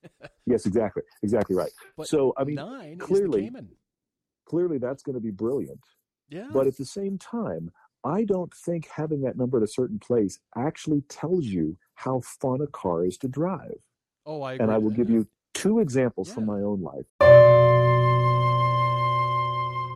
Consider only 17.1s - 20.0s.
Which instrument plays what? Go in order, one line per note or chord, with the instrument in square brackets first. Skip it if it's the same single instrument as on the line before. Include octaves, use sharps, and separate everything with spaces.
[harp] F2 B2 [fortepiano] D5 [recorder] C6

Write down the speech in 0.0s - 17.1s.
yes, exactly. Exactly right. But so, I mean, nine clearly, clearly that's going to be brilliant. Yeah. But at the same time, I don't think having that number at a certain place actually tells you how fun a car is to drive. Oh, I and I will give you two examples yeah. from my own life.